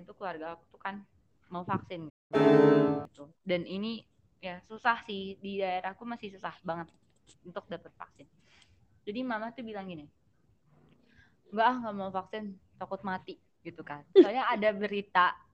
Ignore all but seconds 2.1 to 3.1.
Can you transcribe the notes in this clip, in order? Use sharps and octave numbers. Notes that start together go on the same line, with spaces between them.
D3 D#3 A3 C#4 G#4 E5